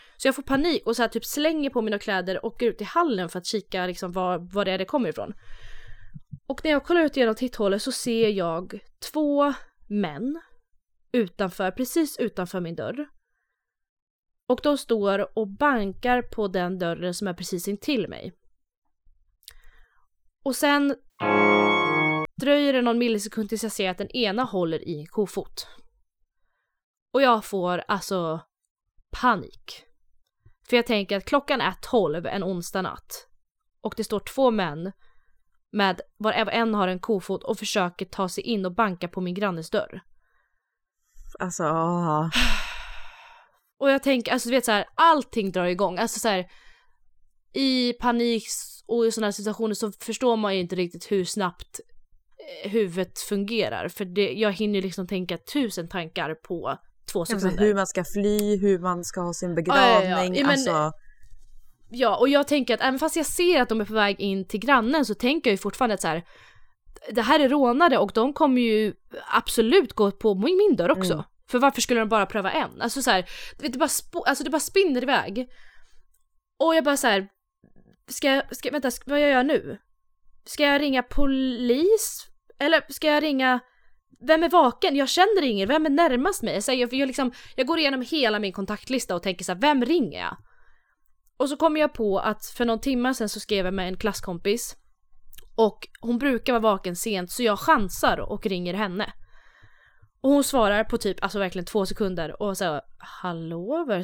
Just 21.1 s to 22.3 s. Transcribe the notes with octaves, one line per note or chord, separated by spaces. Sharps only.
G#2 F3 C#4 C#6
D#3